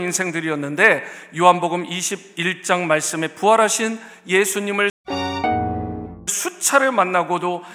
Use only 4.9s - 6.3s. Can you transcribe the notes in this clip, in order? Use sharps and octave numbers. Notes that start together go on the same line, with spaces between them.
F#2 C#4 G4 F#5 A#5 D6
A1 F2 A#3 D#4 G#4 F#5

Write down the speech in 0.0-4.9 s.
인생들이었는데 요한복음 21장 말씀에 부활하신 예수님을